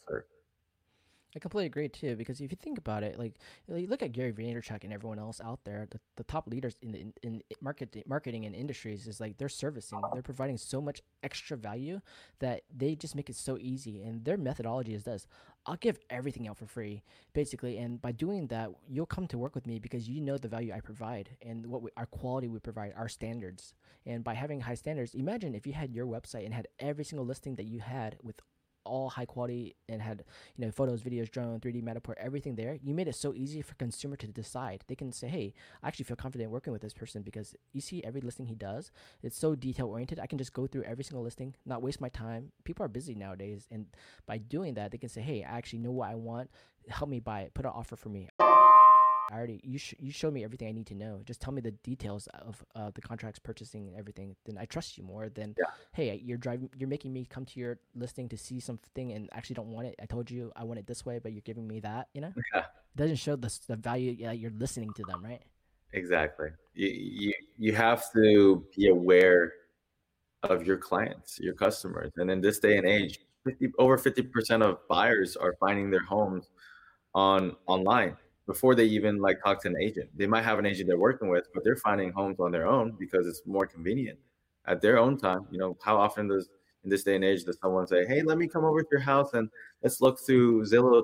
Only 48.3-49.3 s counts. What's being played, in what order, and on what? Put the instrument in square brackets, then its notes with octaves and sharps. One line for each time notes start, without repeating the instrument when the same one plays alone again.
[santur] D#5 A5 C6 D6